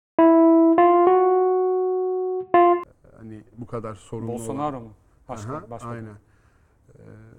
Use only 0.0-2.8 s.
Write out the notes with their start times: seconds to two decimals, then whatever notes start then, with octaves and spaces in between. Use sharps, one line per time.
0.19 E4
0.78 F4
1.07 F#4
2.54 F4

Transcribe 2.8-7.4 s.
Hani bu kadar sorumlu olan- Bolsonaro mu? Başka, Aha, başka. Aynen. Ee,